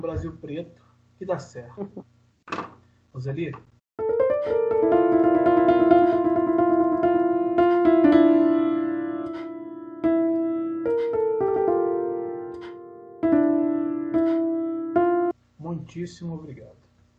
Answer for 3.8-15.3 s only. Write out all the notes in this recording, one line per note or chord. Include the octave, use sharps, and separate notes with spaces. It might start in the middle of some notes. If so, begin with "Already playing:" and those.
A4
A#4
C5
D5
A4
A#4
A4
E4
F4
E4
F4
E4
F4
E4
F4
E4
F4
E4
F4
E4
F4
E4
F4
E4
F4
E4
F4
E4
F4
E4
D4
E4
E4
A#4
A4
G4
A4
G4
F4
E4
D4
E4
F4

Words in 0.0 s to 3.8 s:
Brasil preto que dá certo. Roseli,